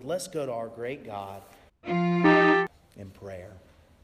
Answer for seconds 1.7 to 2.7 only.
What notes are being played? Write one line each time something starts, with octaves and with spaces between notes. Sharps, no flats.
F3 F4
D#4 G4 A4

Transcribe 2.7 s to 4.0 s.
in prayer.